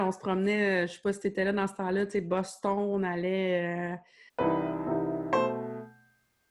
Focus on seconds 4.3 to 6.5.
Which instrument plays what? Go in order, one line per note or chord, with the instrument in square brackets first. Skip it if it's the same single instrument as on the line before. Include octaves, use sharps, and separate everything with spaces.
[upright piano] C2 C3 E3 G3 D#4 B4
C2 C3 E3 G3 D#4
B2 A3 C5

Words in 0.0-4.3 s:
On se promenait, euh, je sais pas si tu étais là dans ce temps-là, tu sais, Boston, on allait euh,